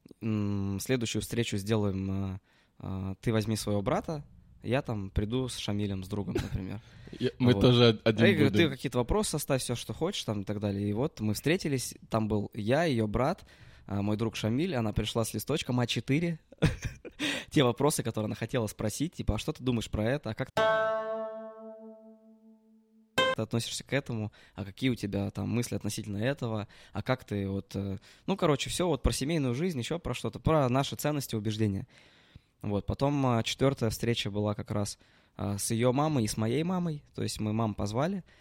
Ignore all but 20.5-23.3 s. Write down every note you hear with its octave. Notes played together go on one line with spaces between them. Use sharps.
A3
C5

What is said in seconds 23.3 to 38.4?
ты относишься к этому, а какие у тебя там мысли относительно этого, а как ты вот, э, ну, короче, все вот про семейную жизнь, еще про что-то, про наши ценности, убеждения. Вот, потом а, четвертая встреча была как раз с ее мамой и с моей мамой, то есть мы мам позвали,